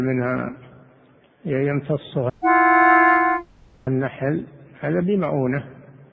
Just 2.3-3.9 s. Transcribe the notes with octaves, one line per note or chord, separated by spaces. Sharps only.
E4 F4 F#5